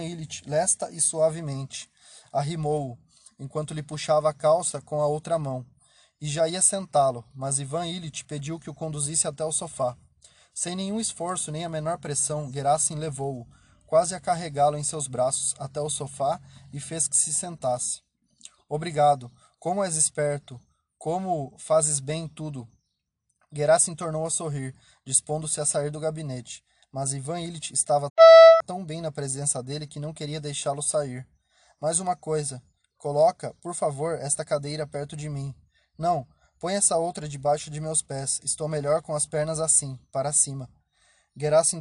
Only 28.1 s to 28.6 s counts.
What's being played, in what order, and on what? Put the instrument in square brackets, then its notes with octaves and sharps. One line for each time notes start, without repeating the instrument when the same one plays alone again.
[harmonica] E5